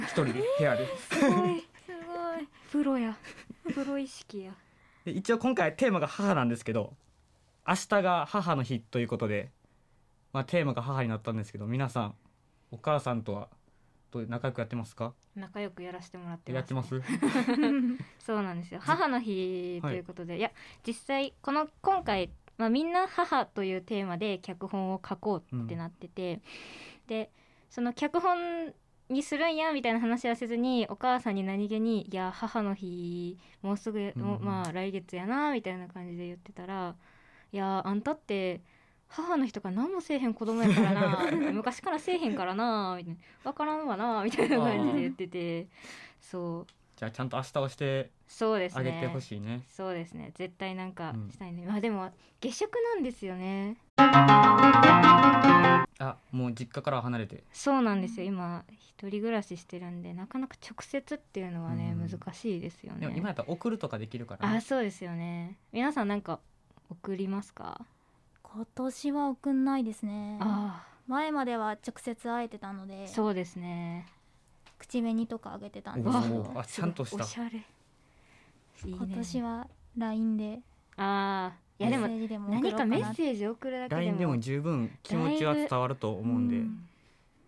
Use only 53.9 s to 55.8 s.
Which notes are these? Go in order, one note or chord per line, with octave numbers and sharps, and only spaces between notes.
C4 C#4
C#3 C4
G#3 C4
A#2 C4
C4 C#4
A#2
C4 D#4
F3
A#2 C4 D#4
C4 C#4
A#2
C#4
F3
C3 C4